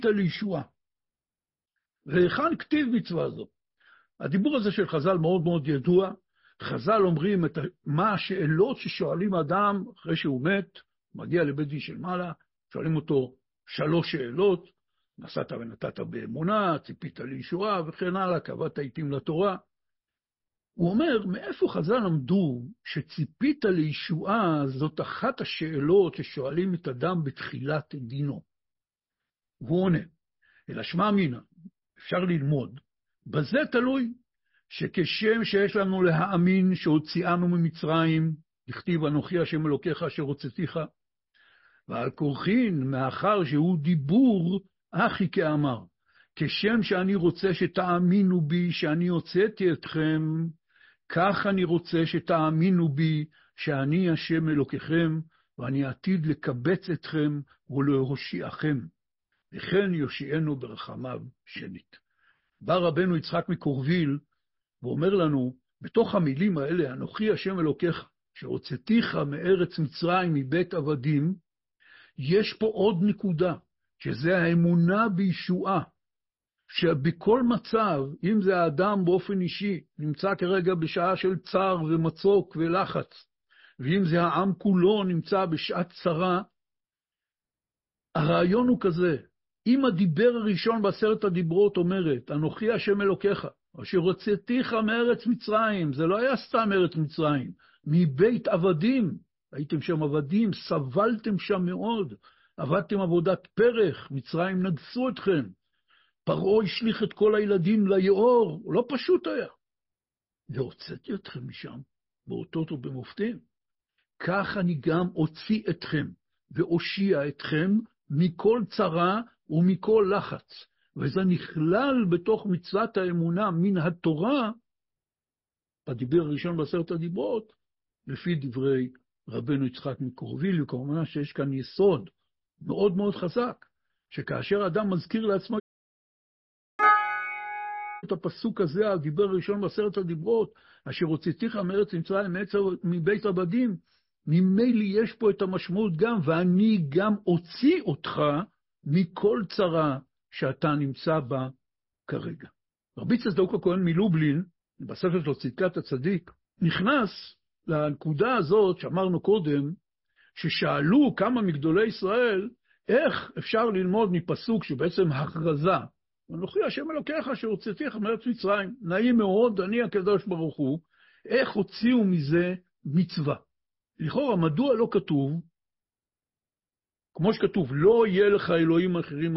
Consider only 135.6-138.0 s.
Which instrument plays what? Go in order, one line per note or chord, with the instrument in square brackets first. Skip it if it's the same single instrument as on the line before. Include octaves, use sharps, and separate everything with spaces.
[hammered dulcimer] G#4 F#5